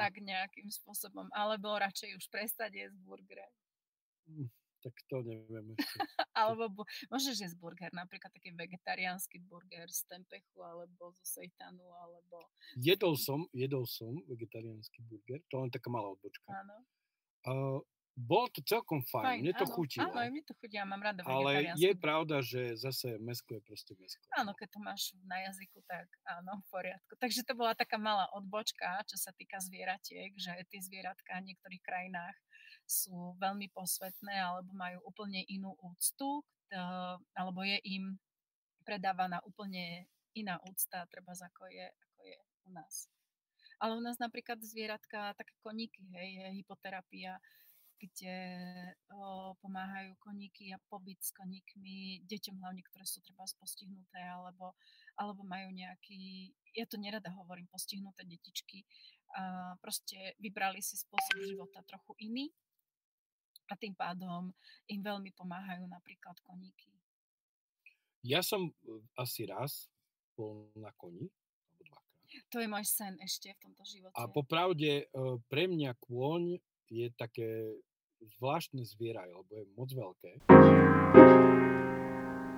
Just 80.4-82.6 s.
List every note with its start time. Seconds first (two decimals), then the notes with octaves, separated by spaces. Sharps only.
80.49 F#2 D#3 G#3 C4 F#4 A#4
81.14 C3 F#3 C4 D#4 G#4 C5